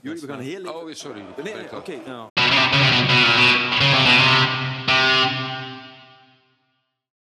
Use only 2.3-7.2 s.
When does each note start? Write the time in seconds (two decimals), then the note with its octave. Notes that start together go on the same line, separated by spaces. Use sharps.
2.38 B2
2.52 C#3
2.56 C3
2.73 C#3
2.83 C3
2.92 B2
3.09 B2
3.23 A#2
3.36 B2
3.81 C#3
3.93 C3
4.06 B2
4.18 C3
4.89 C3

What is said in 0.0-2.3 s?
Jullie, we gaan heel even... Oh, sorry. Nee, nee, oké. Ja.